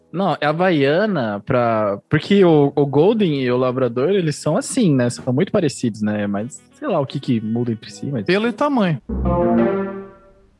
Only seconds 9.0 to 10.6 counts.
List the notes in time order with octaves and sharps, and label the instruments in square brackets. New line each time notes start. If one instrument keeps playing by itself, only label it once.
[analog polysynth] C2
F3
A#2
G3